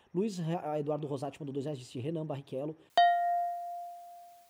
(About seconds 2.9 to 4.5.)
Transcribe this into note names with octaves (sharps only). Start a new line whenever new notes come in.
F5